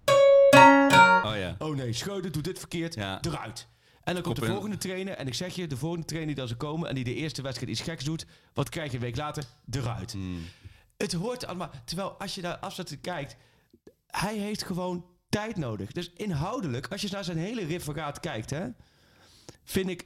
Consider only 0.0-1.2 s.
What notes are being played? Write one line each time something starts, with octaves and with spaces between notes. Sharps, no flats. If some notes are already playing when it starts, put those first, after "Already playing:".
C#5
C#4 A#5
F#3 A#4